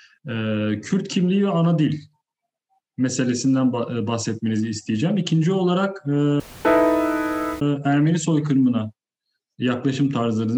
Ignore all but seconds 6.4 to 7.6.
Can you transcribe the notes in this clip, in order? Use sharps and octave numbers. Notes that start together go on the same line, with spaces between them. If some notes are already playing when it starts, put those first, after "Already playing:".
D#4 E4 A4 B4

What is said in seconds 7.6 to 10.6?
Ermeni soykırımına yaklaşım tarzlarınız.